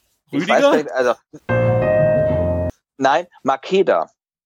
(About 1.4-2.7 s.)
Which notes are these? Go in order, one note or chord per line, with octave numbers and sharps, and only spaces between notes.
A#1 C5
G#2
A#1 D#5
D#3
F1
F2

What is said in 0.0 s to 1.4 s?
Rüdiger? Nicht, also,